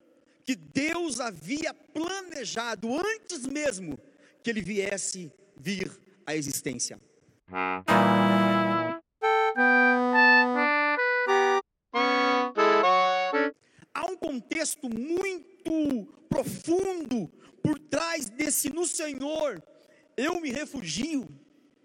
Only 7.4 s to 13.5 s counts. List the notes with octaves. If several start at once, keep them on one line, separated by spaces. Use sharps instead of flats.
F#2
A#2 E3 G3 D#4 E4
A4 G5
B3 G5
A5
D4
B4
B3 G4 A#5 D6
B3 C#4 C#6
G#3 E4 A4
C#5 F#5 C#6
C#4 D4 A4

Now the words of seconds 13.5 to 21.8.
Há um contexto muito profundo por trás desse no Senhor eu me refugio,